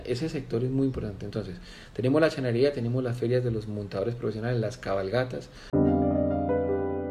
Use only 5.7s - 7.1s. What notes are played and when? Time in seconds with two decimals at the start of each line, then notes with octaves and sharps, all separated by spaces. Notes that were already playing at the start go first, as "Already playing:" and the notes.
5.73 F2 D3 G3 B3 D4 D#5
5.87 F5
6.02 D5
6.11 D#5
6.15 D5
6.31 F5
6.49 B4
6.68 G4